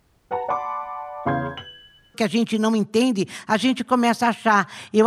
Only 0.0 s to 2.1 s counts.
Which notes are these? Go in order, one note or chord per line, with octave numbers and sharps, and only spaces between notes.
B4 F#5 A5 A#5
D5 F#5 A5 B5 C6 D6
E2 C#3 F5 C6 G6 G#6
F#7